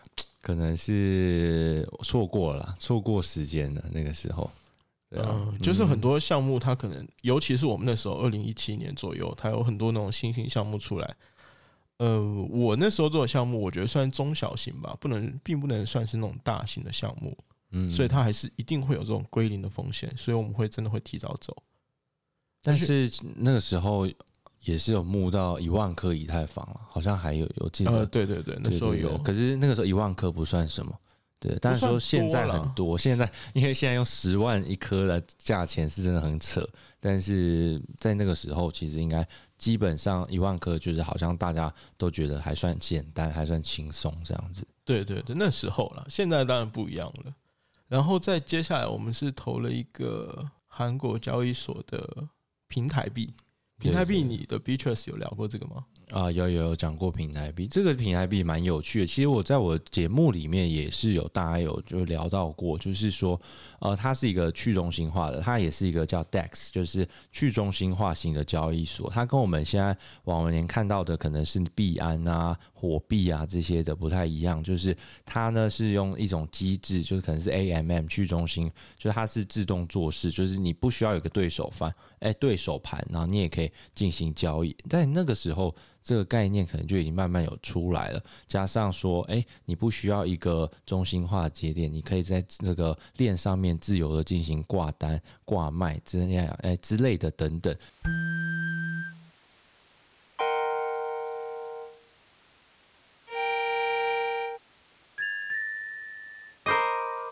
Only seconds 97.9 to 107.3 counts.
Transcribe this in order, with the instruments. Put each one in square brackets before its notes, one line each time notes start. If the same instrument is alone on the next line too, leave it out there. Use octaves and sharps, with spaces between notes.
[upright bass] E3 [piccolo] G6
[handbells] A#4 D#5 F#5 G5 A#5 C6
[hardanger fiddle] A#4 G5
[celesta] G#6 A6 F7
A6 A#6
[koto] A#4 C5 D#5 [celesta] B5 D6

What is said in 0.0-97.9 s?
可能是错过了，错过时间了。那个时候，对啊，嗯，就是很多项目，它可能，尤其是我们那时候二零一七年左右，它有很多那种新型项目出来。呃，我那时候做的项目，我觉得算中小型吧，不能，并不能算是那种大型的项目，嗯，所以它还是一定会有这种归零的风险，所以我们会真的会提早走。但是那个时候也是有募到一万颗以太坊了，好像还有有记得，呃，对对对，那时候有可是那个时候一万颗不算什么。对，但是说现在很多，现在因为现在用十万一颗的价钱是真的很扯，但是在那个时候其实应该基本上一万颗就是好像大家都觉得还算简单，还算轻松这样子。对对对，那时候了，现在当然不一样了。然后再接下来，我们是投了一个韩国交易所的平台币。平台币，你的 beatures 有聊过这个吗？啊，有有有讲过平台币，这个平台币蛮有趣的。其实我在我节目里面也是有大家有就聊到过，就是说，呃，它是一个去中心化的，它也是一个叫 DEX，就是去中心化型的交易所。它跟我们现在往年看到的可能是币安啊、火币啊这些的不太一样，就是 它呢是用一种机制，就是可能是 AMM 去中心，就它是自动做事，就是你不需要有个对手方，哎，对手盘，然后你也可以进行交易。在那个时候。这个概念可能就已经慢慢有出来了，加上说，哎，你不需要一个中心化节点，你可以在这个链上面自由的进行挂单、挂卖这样，哎之类的等等。